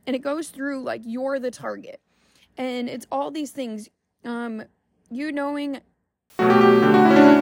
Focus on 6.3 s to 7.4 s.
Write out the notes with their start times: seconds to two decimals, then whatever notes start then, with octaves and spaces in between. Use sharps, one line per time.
6.39 B2 F#3 A3 F#4
6.50 G4
6.61 G4
6.82 D3 G4
6.86 A3
6.94 F#4
7.05 E4
7.10 C#4
7.16 D4